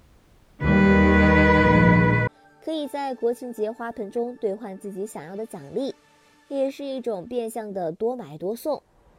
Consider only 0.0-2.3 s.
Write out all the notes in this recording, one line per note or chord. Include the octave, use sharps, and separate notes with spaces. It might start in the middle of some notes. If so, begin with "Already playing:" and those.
D#2 D#3 G3 B4
A#1 G#2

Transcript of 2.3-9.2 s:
可以在国庆节花盆中兑换自己想要的奖励，也是一种变相的多买多送。